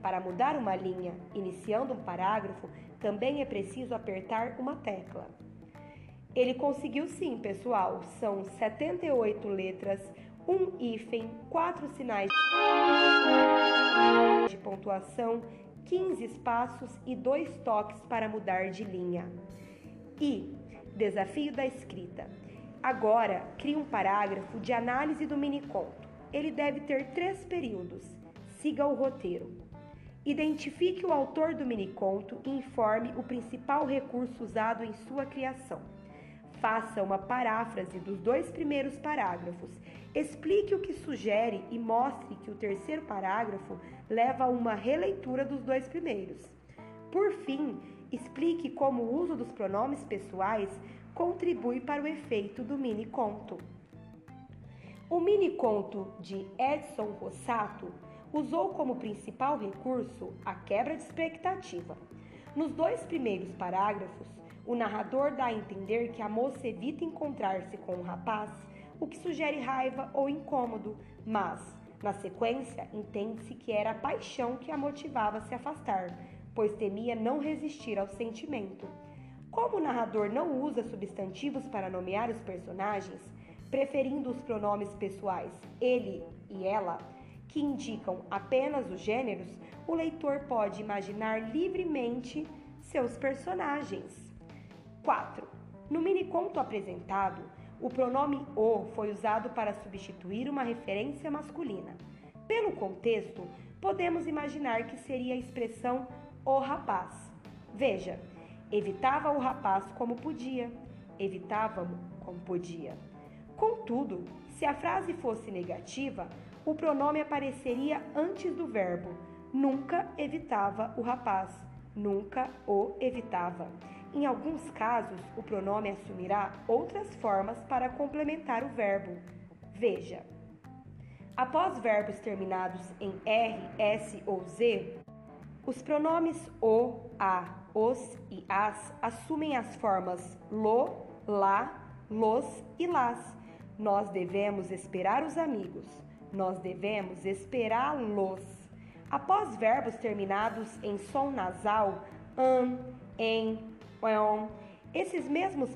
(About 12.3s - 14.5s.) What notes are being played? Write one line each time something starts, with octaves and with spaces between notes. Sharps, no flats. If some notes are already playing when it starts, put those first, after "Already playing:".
Already playing: D#6 G6
D4 F4 G#4
F6 G#6
C4 D#4 G#4
F6 G#6
A#3 F4 G#4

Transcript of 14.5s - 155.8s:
de pontuação, 15 espaços e dois toques para mudar de linha. I. Desafio da escrita. Agora, crie um parágrafo de análise do miniconto. Ele deve ter três períodos. Siga o roteiro. Identifique o autor do miniconto e informe o principal recurso usado em sua criação. Faça uma paráfrase dos dois primeiros parágrafos. Explique o que sugere e mostre que o terceiro parágrafo leva a uma releitura dos dois primeiros. Por fim, explique como o uso dos pronomes pessoais contribui para o efeito do mini conto. O mini conto de Edson Rossato usou como principal recurso a quebra de expectativa. Nos dois primeiros parágrafos, o narrador dá a entender que a moça evita encontrar-se com o rapaz, o que sugere raiva ou incômodo, mas, na sequência, entende-se que era a paixão que a motivava a se afastar, pois temia não resistir ao sentimento. Como o narrador não usa substantivos para nomear os personagens, preferindo os pronomes pessoais ele e ela, que indicam apenas os gêneros, o leitor pode imaginar livremente seus personagens. 4. No miniconto apresentado, o pronome o foi usado para substituir uma referência masculina. Pelo contexto, podemos imaginar que seria a expressão o rapaz. Veja, evitava o rapaz como podia, evitava como podia. Contudo, se a frase fosse negativa, o pronome apareceria antes do verbo. Nunca evitava o rapaz, nunca o evitava. Em alguns casos, o pronome assumirá outras formas para complementar o verbo. Veja: após verbos terminados em R, S ou Z, os pronomes o, a, os e as assumem as formas lo, lá, los e las. Nós devemos esperar os amigos. Nós devemos esperá-los. Após verbos terminados em som nasal, an, em, on, esses mesmos